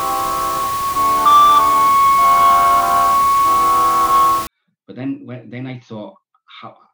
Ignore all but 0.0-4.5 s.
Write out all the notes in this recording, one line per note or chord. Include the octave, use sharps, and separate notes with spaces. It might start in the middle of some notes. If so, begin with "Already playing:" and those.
Already playing: C4 E4 G4 C#6
A3 D4 F#4 C#6
D6
C#6
G3 C4 F4
C#6
B3 E4 G4
C#6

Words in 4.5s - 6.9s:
But then when, then I thought, how